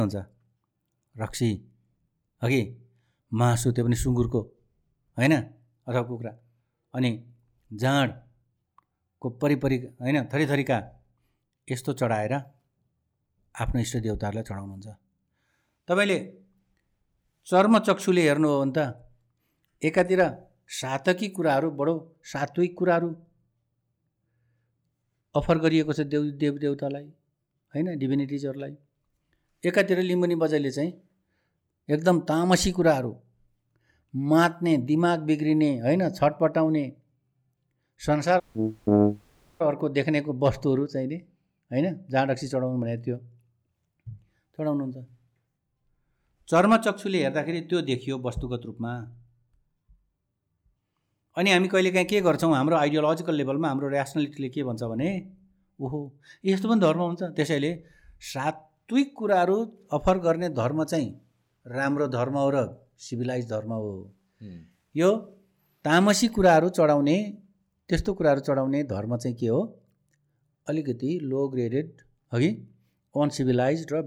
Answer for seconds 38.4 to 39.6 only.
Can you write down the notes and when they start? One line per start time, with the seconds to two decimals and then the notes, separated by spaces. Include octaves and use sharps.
38.56 A2
38.87 G#2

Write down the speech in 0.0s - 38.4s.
हुन्छ? रक्सी। अघि मासु त्यो पनि सुँगुरको होइन? अथवा कुखुरा। अनि जाँडको परिपरि होइन? थरीथरीका यस्तो चढाएर आफ्नो इष्ट देवताहरूलाई चढाउनुहुन्छ। तपाईँले चर्मचक्षुले हेर्नु हो भने त एकातिर सातकी कुराहरू बडो सात्विक कुराहरू अफर गरिएको छ देव देव देवतालाई होइन? डिभिनिटिजहरूलाई। एकातिर लिम्बुनी बजाइले चाहिँ एकदम तामसी कुराहरू। मात्ने दिमाग बिग्रिने होइन छटपटाउने संसार